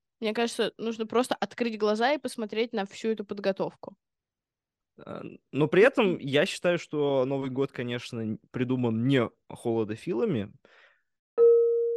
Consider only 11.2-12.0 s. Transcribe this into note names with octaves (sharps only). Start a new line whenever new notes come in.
A#4